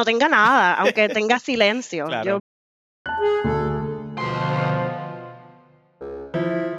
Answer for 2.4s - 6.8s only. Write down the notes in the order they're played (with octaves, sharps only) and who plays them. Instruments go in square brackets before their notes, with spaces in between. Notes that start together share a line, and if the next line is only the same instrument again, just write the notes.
[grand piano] A5 F#6
[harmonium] G#4
[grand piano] D2 [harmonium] A4
[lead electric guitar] D2 C6 [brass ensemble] B2 F3
[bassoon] C#2
[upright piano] F3 [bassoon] E4